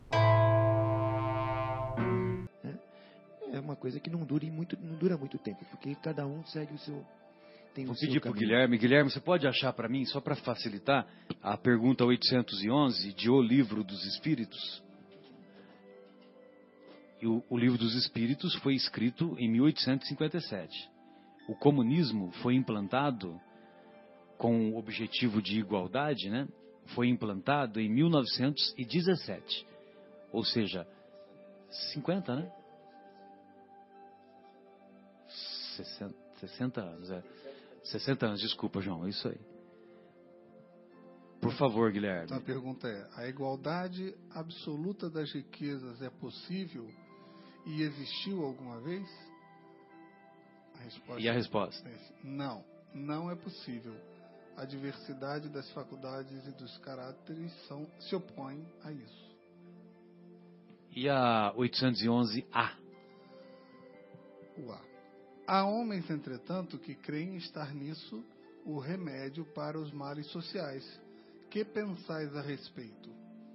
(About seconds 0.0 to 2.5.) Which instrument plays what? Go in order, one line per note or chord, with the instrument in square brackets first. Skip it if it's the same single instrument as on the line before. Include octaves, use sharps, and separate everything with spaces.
[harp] A2 C5 [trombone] C3 [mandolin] E4
[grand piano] A#2 F#3